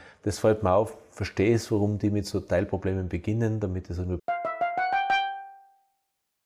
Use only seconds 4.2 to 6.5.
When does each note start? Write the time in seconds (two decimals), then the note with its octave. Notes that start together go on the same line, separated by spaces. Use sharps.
4.28 F5
4.45 E5
4.61 F5
4.78 F#5
4.93 G5
5.10 G5